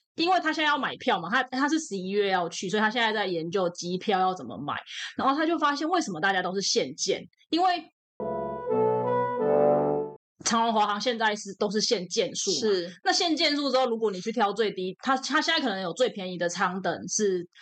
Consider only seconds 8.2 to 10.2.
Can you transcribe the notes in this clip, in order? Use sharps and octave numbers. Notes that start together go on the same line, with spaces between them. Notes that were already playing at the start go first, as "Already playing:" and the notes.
Already playing: C#2 C#3 F#3 A3 B4
B2 F#3 B3 A4
B4
D2 D3 G3 B3 A4
A4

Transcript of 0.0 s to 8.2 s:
因为他现在要买票嘛，他他是十一月要去，所以他现在在研究机票要怎么买，然后他就发现为什么大家都是现件，因为。